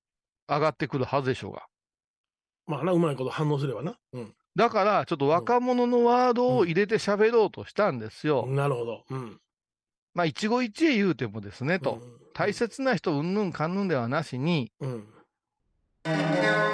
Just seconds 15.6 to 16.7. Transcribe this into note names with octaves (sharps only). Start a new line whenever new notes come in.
D#3
F#2
F3
D#3
F3
G#3